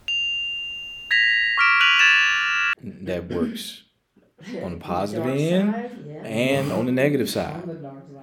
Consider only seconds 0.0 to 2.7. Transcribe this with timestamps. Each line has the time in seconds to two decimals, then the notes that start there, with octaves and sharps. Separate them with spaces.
0.08 F7
1.11 G#6 A#6 B6 F7
1.58 C#6 D6 F6 B6 D7 E7
1.80 F#6 B6 D#7 F7 F#7
1.99 G#6 A6 E7